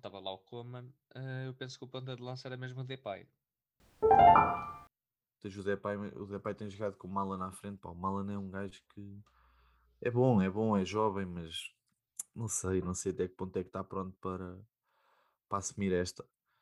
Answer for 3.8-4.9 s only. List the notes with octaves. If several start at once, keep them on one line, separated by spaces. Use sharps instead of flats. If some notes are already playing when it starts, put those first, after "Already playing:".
A4
G5
F5
A5
D6